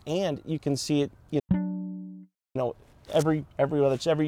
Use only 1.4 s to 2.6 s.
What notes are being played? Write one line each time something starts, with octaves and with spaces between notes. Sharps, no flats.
F#3 D4